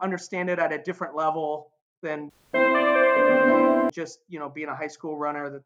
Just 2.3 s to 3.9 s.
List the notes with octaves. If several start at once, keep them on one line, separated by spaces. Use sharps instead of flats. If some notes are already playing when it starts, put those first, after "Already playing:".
C4 E4 C5
D5
C5
B3 D4
C4
D4
C4 E4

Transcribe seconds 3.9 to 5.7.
just you know being a high school runner that